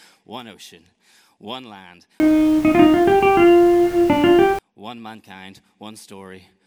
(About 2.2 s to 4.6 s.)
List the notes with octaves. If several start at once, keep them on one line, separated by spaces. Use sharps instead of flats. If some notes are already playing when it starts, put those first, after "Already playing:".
Already playing: D#4
D#4
F4
D#4
F4
G4
G4
F4
D4
F4
G4